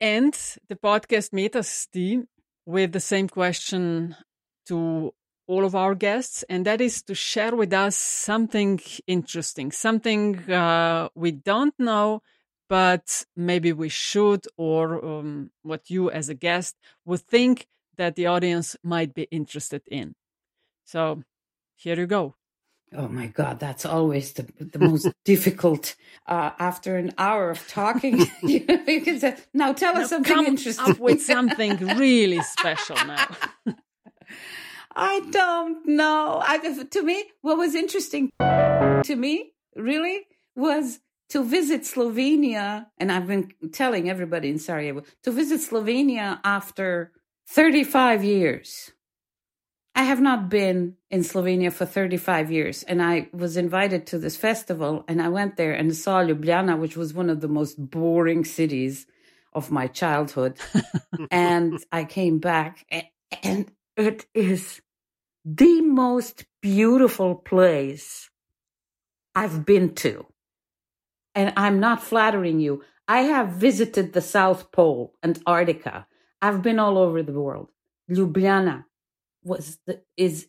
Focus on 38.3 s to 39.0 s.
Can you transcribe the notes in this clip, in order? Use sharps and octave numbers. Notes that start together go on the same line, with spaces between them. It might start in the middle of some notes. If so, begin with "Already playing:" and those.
F#1 F#5
E5
D5
E5
C#3